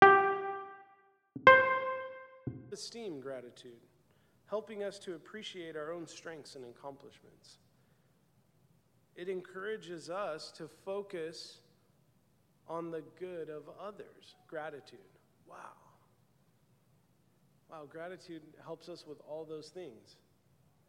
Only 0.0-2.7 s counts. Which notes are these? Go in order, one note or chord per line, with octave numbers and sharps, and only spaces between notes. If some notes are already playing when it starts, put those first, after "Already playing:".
G4
C5